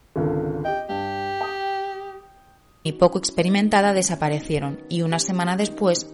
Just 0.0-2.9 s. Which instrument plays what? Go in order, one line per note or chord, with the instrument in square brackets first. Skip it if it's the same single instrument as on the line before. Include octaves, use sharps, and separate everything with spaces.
[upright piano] G#1 C#2 D3
[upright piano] G4 D#5 [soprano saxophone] G5
[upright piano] G2 [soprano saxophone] G4
[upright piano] G5 D#6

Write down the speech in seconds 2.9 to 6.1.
y poco experimentada, desaparecieron y una semana después